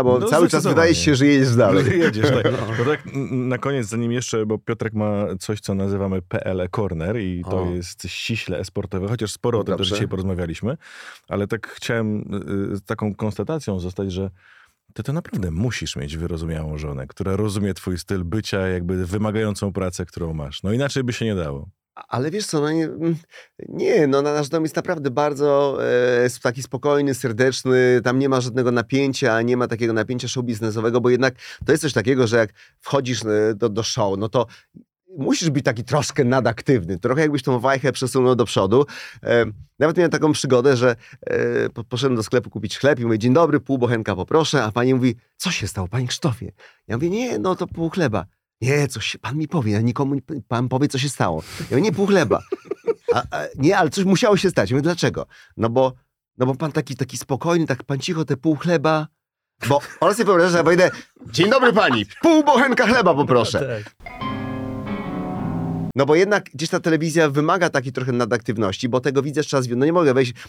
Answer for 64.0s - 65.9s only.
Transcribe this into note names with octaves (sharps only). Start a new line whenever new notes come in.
B3 F5
D2 G#2 C3 C#4 C6
G2 G3 G#3 C#4 A4
F2 A2 D3 F#3
E2 G#2 C3